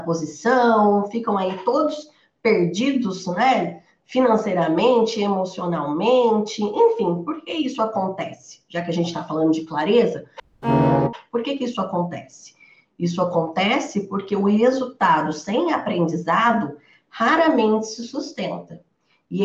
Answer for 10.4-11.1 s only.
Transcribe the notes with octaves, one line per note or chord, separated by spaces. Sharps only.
D#2 C#3 E3 A#3